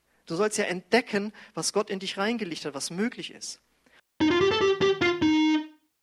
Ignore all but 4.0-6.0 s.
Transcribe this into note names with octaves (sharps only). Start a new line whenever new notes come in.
D#4
F4
G4
A4
G4
G4
F4
D#4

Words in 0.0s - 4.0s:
Du sollst ja entdecken, was Gott in dich reingelegt hat, was möglich ist.